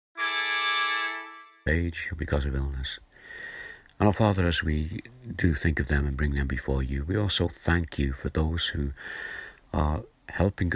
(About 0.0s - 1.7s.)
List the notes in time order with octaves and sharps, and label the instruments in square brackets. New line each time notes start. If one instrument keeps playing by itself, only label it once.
[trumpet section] E4 G#4 A4 D6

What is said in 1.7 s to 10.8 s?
age or because of illness. And our Father, as we do think of them and bring them before you, we also thank you for those who are helping